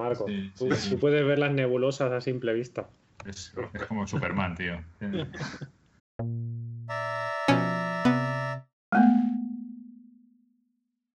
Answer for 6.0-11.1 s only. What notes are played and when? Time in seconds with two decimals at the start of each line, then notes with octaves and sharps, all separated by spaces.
6.19 A#2
6.89 D5 E5 A#5
7.48 B2 F3 C#4
8.05 C3 B3
8.92 G#3 A3 B3